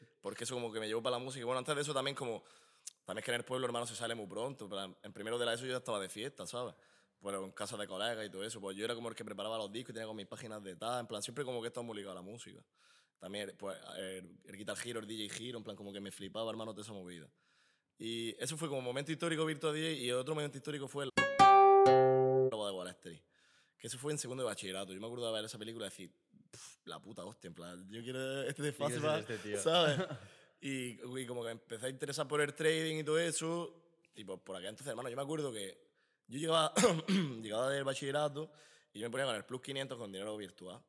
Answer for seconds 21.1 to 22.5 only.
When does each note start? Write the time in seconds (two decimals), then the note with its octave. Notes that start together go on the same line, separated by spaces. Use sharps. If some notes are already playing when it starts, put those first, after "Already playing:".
21.17 C#5
21.39 G4
21.86 C3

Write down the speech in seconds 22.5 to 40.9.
Lobo de Wall Street. Que eso fue en segundo de bachillerato. Yo me acuerdo de ver esa película y decir, "Pff, la puta hostia, en plan, yo quiero este de fase ser para- este. ¿sabes? y, y como que empecé a interesar por el trading y todo eso. Y por, por aquel entonces, hermano, yo me acuerdo que yo llegaba, llegaba del bachillerato y yo me ponía con el plus 500 con dinero virtual.